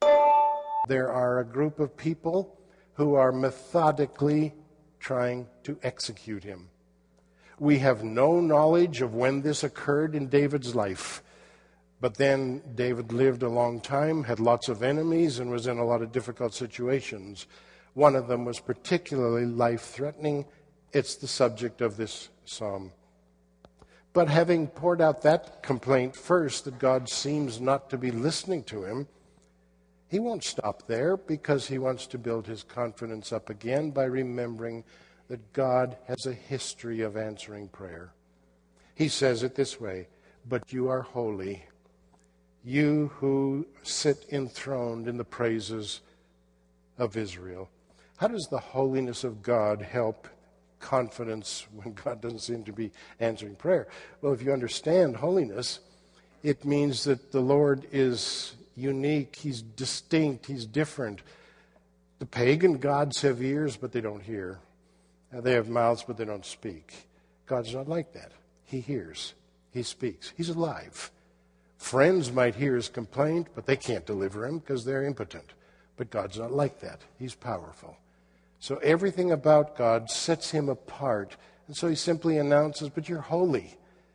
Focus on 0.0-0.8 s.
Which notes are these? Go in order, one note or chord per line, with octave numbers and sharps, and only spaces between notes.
D5 A5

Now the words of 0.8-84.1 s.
There are a group of people who are methodically trying to execute him. We have no knowledge of when this occurred in David's life. But then David lived a long time, had lots of enemies, and was in a lot of difficult situations. One of them was particularly life threatening. It's the subject of this psalm. But having poured out that complaint first, that God seems not to be listening to him, he won't stop there because he wants to build his confidence up again by remembering that God has a history of answering prayer. He says it this way But you are holy you who sit enthroned in the praises of Israel. How does the holiness of God help confidence when God doesn't seem to be answering prayer? Well, if you understand holiness, it means that the Lord is unique, He's distinct, He's different. The pagan gods have ears, but they don't hear. They have mouths, but they don't speak. God's not like that. He hears, He speaks, He's alive. Friends might hear his complaint, but they can't deliver him because they're impotent. But God's not like that. He's powerful. So everything about God sets him apart. And so he simply announces, But you're holy.